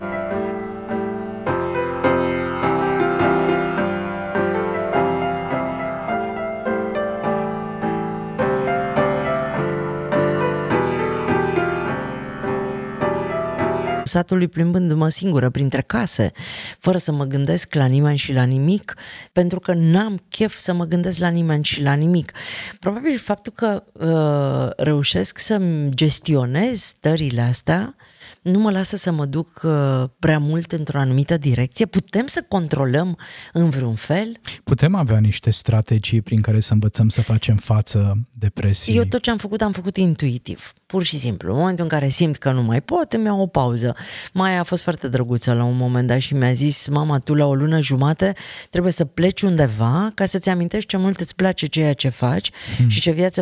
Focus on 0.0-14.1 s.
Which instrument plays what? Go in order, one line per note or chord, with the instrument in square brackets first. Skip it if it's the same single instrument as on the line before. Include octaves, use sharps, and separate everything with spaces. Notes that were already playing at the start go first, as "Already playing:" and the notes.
Already playing: [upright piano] G2 F3 E5 F5
E5
A2 G3
A2 G3
F2 C3 F3 C5
B4
F2 C3 F3 C5
C2 C3 E3 G3
G4
F4
C2 C3 E3 G3 F4
F4
G2 F3
G2 F3 G4
A4
E5
F2 C3 E3 G3 F5
F5
F2 C3 E3 G3 E5
E5
A2 G3 F5
E5
A2 G3 C5
D5
A2 E3 G3 D5
A2 E3 G3
D2 C3 G3 C5
F5
D2 C3 G3 D5
E5
G2 D3 F3
G2 D3 F3 D5
B4
E2 B2 G3 B4
A4
E2 B2 G3 G4
F4
D2 C3 G3 G4
D2 C3 G3
E2 B2 G3 D5
E5
E2 B2 G3 E5
F5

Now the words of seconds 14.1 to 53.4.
satului plimbându-mă singură printre case, fără să mă gândesc la nimeni și la nimic, pentru că n-am chef să mă gândesc la nimeni și la nimic. Probabil faptul că uh, reușesc să-mi gestionez stările astea nu mă lasă să mă duc uh, prea mult într-o anumită direcție? Putem să controlăm în vreun fel? Putem avea niște strategii prin care să învățăm să facem față depresiei? Eu tot ce am făcut, am făcut intuitiv. Pur și simplu. În momentul în care simt că nu mai pot, îmi iau o pauză. Mai a fost foarte drăguță la un moment dat și mi-a zis, mama, tu la o lună jumate trebuie să pleci undeva ca să-ți amintești ce mult îți place ceea ce faci hmm. și ce viață